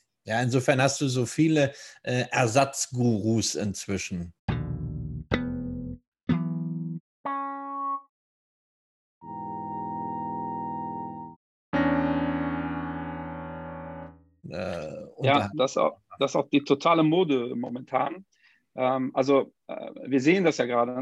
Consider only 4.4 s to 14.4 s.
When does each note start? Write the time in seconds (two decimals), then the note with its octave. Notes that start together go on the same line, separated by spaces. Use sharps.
4.48 A#1 D#2 B2 D3
5.31 F1 E2 B2 B3
6.29 E3 F#3 B3
7.25 C#4
9.24 E2 G#2 B2 G5 A#5
11.73 E2 C#4 D4 A#6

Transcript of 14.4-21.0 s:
Äh, ja, das auch, das ist auch die totale Mode momentan. Ähm, also äh, wir sehen das ja gerade.